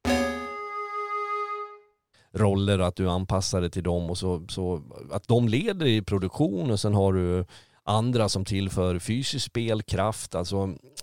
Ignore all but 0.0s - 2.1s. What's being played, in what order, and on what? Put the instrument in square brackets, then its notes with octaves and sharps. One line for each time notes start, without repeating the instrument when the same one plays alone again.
[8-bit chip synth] D#2 B3 C#5 [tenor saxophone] G#4